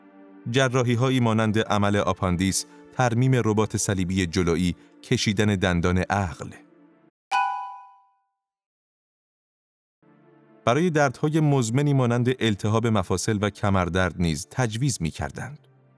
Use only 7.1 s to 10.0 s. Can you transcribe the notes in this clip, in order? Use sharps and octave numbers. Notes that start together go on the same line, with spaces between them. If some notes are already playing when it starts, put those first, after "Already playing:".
G5 G#5 B5 F#6 D#7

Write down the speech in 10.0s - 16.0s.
برای دردهای مزمنی مانند التهاب مفاصل و کمردرد نیز تجویز می کردند.